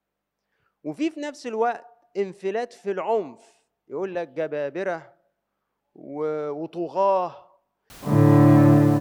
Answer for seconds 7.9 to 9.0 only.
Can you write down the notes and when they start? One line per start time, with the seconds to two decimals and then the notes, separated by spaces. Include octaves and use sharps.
8.04 A2 D3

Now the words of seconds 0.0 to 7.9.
وفي في نفس الوقت انفلات في العنف. يقول لك جبابرة وطغاة.